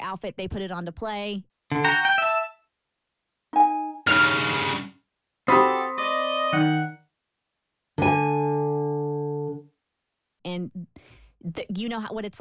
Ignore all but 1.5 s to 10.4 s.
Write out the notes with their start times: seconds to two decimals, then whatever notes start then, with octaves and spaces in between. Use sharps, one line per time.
1.72 D3
1.84 F#4 G5 A#5
2.05 G5
2.18 E5 A5
3.53 D#4 G#5
4.07 G2 C#3 D#4 C#5 F6
5.48 C4 F#4 G4 A4 B5 D#6
5.98 D5 D#5
6.53 D#3 F#5
7.98 D3 G#5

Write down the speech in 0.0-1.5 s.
outfit. They put it on to play,